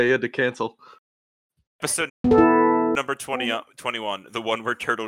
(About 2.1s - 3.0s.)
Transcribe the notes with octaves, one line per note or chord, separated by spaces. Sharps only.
B3
A4
E4